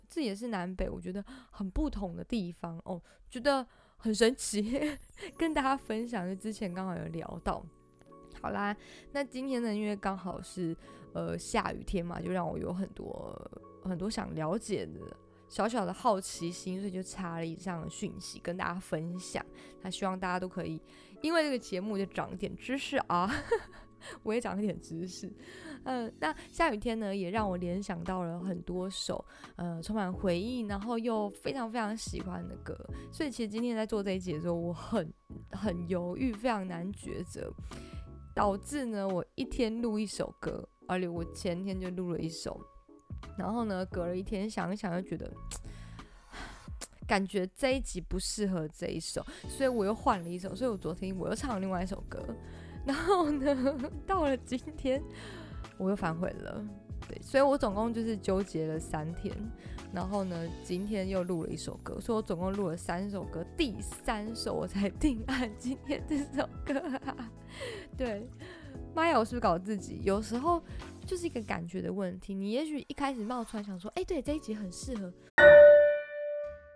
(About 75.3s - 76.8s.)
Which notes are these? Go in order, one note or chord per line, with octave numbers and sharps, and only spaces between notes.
D5 F#6 A6 A#6